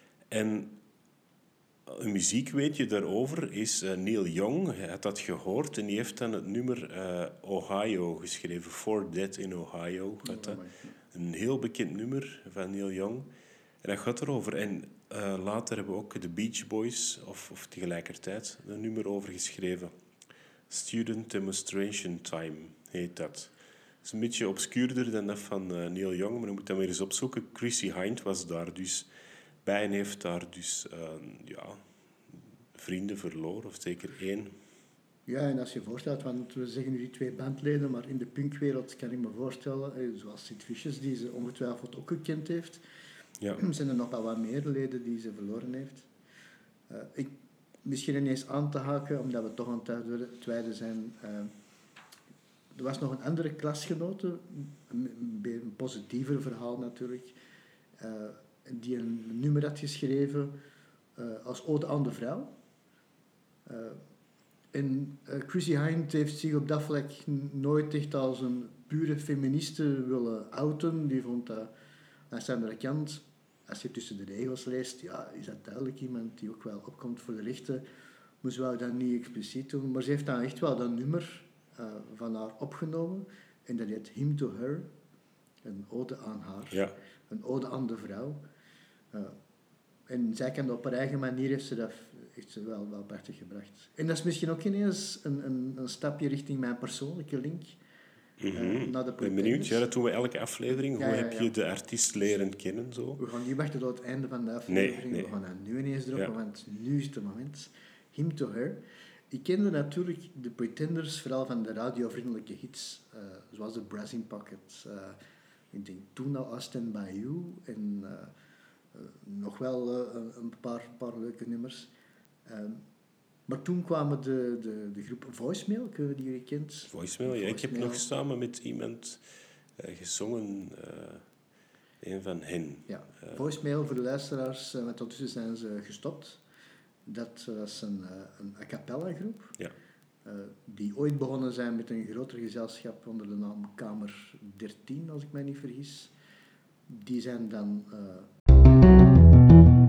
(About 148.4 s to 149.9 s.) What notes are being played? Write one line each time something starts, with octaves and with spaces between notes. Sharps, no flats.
C2
C3
C2 F#3
C3
E2
B2
E2 E3
B2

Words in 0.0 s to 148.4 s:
En een muziekweetje daarover is Neil Young. Hij had dat gehoord en die heeft dan het nummer Ohio geschreven. For Dead in Ohio. Gaat dat. amai. Een heel bekend nummer van Neil Young. En dat gaat erover. En eh, later hebben we ook de Beach Boys, of, of tegelijkertijd, een nummer over geschreven. Student Demonstration Time heet dat. Het is een beetje obscuurder dan dat van eh, Neil Young, maar je moet dat maar eens opzoeken. Chrissy Hind was daar dus bij en heeft daar dus eh, ja, vrienden verloren, of zeker één. Ja, en als je voorstelt, want we zeggen nu die twee bandleden, maar in de punkwereld kan ik me voorstellen, eh, zoals Sid Vicious, die ze ongetwijfeld ook gekend heeft, Ja. zijn er nog wel wat meer leden die ze verloren heeft. Eh, ik, misschien ineens aan te haken, omdat we toch aan het wijden zijn. eh, er was nog een andere klasgenote, een, een positiever verhaal natuurlijk, die een nummer had geschreven als ode aan de vrouw. En eh, Chrissy Hind heeft zich op dat vlak nooit echt als een pure feministe willen outen. Die vond dat aan de andere kant, als je tussen de regels leest, ja, is dat duidelijk iemand die ook wel opkomt voor de rechten. Maar ze wou dat niet expliciet doen. Maar ze heeft dan echt wel dat nummer eh, van haar opgenomen. En dat heet Him to Her. Een ode aan haar. Ja. Een ode aan de vrouw. Eh, en zij kan dat op haar eigen manier, heeft ze dat echt wel, wel prachtig gebracht. En dat is misschien ook ineens een, een, een stapje richting mijn persoonlijke link. eh, Mhm. naar de Ik ben benieuwd, ja, dat doen we elke aflevering. Ja, Hoe ja, heb je de artiest leren kennen? Zo? We gaan niet wachten tot het einde van de aflevering. Nee, nee. We gaan dat nu ineens droppen, want nu is het moment. Him to Her. Ik kende natuurlijk de Pretenders vooral van de radiovriendelijke hits, eh, zoals de Brassing Pocket. eh, ik denk toen al Stand By You en nog wel eh, een- een paar, paar leuke nummers. Ehm, maar toen kwamen de, de, de groep Voicemail, ik weet niet of jullie kent. Voicemail, ja. Ik heb nog samen met iemand eh, gezongen, eh, een van hen. Ja, voicemail voor de luisteraars, eh, want ondertussen zijn ze gestopt. Dat was een, eh, een a cappella groep, Ja. eh, die ooit begonnen zijn met een groter gezelschap onder de naam Kamer 13, als ik mij niet vergis. Die zijn dan eh,